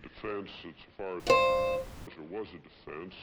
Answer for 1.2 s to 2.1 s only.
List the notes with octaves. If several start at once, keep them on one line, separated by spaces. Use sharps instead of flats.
G2 C5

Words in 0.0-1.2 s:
defense, as far